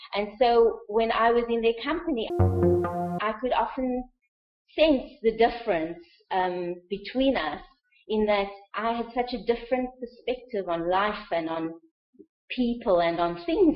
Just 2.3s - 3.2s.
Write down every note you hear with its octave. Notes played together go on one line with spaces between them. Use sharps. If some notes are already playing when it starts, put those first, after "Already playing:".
Already playing: F4
F#2
F3
F3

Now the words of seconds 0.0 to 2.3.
And so when I was in their company,